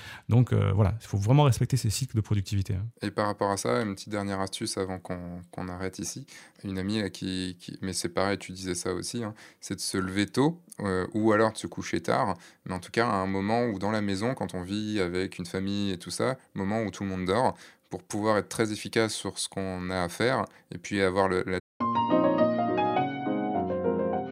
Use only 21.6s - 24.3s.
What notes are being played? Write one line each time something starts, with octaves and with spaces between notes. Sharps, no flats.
A#2 C6
A#5
F3 C4 D#4 D#5
C#5
A#2 D#5
F5
F#3 A#3 D#4
G#5
C#3 F#5
G#3 C4 D#4
F#2 F5
C5
F3 G#3 C4 A#4
C5
C3 F#5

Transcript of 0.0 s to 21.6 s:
Donc euh, voilà, il faut vraiment respecter ces cycles de productivité. Hein. Et par rapport à ça, une petite dernière astuce avant qu'on arrête ici. Une amie qui, mais c'est pareil, tu disais ça aussi, hein, c'est de se lever tôt euh, ou alors de se coucher tard. Mais en tout cas, à un moment où dans la maison, quand on vit avec une famille et tout ça, moment où tout le monde dort, pour pouvoir être très efficace sur ce qu'on a à faire et puis avoir la